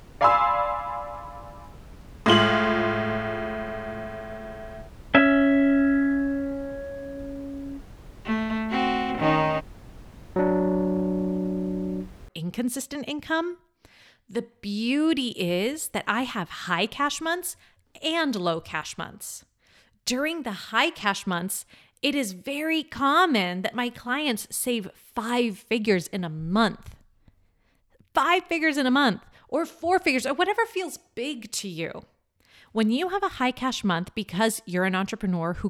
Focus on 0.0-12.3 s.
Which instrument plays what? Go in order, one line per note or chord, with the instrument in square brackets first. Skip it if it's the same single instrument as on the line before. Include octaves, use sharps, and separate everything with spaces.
[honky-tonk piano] D5 F5 G#5 B5 C6 E6
A2 G#3 F4 F#7
[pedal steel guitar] C#4 E5
[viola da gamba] A3
C4 F#4
D#3 C#4 D#4
[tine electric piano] F#3 D4